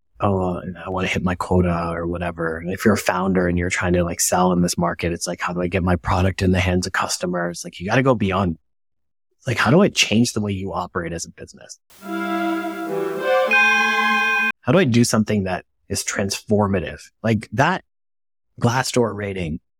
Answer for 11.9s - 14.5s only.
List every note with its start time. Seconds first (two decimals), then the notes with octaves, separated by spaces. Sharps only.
12.01 G3 E4 F5
12.88 E3 G3 F#4
13.21 C5 D5 F#5
13.51 A3 G#5 C6 G6 D#7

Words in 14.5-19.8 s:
How do I do something that is transformative? Like that Glassdoor rating